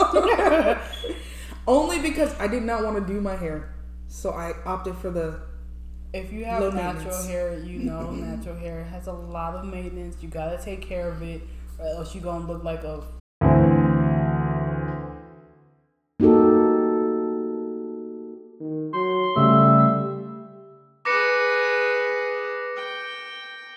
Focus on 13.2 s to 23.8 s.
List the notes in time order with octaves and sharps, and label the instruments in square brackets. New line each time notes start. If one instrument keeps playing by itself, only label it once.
[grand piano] D2 E3 C4
[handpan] A#3 D#4 F#4 G4 A4
[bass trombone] D#3
[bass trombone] F#3 [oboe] C6
[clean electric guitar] C#3 A3 [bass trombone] G3 [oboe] E5
[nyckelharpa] G#4 B4 [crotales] D6 A#6 C#7
[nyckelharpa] G5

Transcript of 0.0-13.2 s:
Only because I did not want to do my hair, so I opted for the. If you have natural hair, you know natural hair has a lot of maintenance. You gotta take care of it, or else you gonna look like a